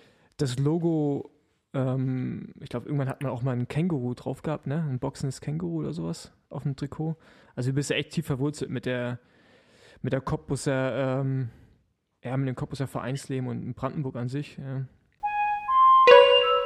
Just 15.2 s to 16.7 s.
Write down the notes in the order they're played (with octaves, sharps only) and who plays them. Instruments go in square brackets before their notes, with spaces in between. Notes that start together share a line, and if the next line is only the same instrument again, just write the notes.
[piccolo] G#5
C6
[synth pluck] B4 C#5 [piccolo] F7
[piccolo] E6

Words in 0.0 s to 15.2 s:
das Logo, ähm, ich glaube, irgendwann hat man auch mal ein Känguru drauf gehabt, ne? Ein boxendes Känguru oder sowas auf dem Trikot. Also du bist ja echt tief verwurzelt mit der, mit der Cottbuser, ähm, ja, mit dem Cottbuser Vereinsleben und in Brandenburg an sich. Ja.